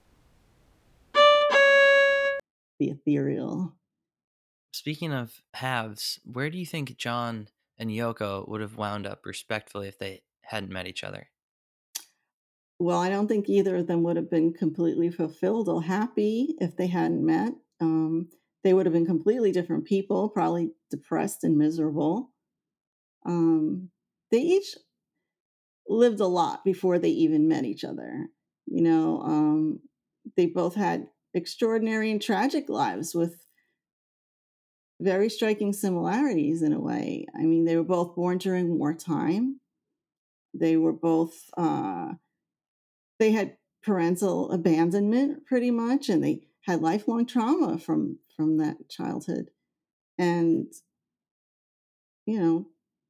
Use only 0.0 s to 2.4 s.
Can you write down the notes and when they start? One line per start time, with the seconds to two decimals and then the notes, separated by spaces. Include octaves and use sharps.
1.15 D5
1.51 C#5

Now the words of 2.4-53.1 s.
the ethereal. Speaking of halves, where do you think John and Yoko would have wound up respectfully if they hadn't met each other? Well, I don't think either of them would have been completely fulfilled or happy if they hadn't met. Um, they would have been completely different people, probably depressed and miserable. Um, they each lived a lot before they even met each other. You know, um, they both had extraordinary and tragic lives with very striking similarities in a way. I mean, they were both born during wartime. They were both, uh, they had parental abandonment pretty much, and they had lifelong trauma from from that childhood. And, you know,